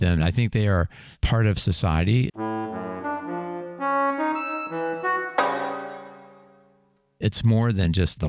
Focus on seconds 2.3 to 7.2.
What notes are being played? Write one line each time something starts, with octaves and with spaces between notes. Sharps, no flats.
A2
F#2
D4
F3
C#4
D#4
E6
E3
F#4
C#3 G3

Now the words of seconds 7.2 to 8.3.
It's more than just the